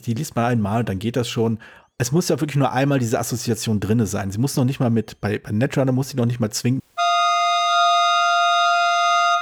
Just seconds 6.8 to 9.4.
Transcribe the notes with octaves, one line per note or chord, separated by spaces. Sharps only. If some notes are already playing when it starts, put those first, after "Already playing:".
F5 D#6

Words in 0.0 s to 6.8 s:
Die liest man einmal, dann geht das schon. Es muss ja wirklich nur einmal diese Assoziation drinne sein. Sie muss noch nicht mal mit, bei, bei Netrunner muss sie noch nicht mal zwingend